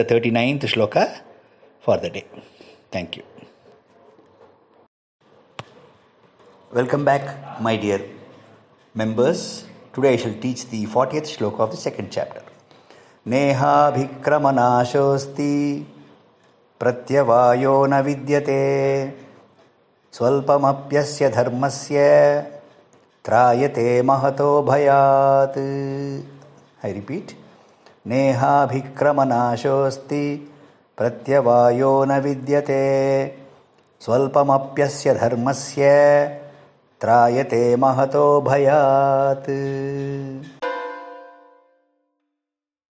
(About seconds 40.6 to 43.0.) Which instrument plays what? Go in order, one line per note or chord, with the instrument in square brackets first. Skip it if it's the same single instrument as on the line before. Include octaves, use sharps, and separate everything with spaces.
[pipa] D4 F4 B4 C5